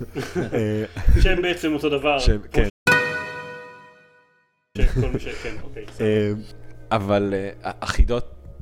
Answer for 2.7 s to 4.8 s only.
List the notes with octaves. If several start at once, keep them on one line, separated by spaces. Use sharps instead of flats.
B4 D#5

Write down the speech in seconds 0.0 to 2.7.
אה, שהם בעצם אותו דבר, שהם, כן.